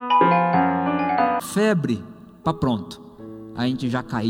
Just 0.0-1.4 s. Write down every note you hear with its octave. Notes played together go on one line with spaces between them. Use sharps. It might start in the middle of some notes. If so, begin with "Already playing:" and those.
Already playing: B3
G#5 B5
F3
F5 G#5
F#2 F#5
D4
G#5
F#5
B3 F5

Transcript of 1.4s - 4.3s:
febre para pronto. A gente já cair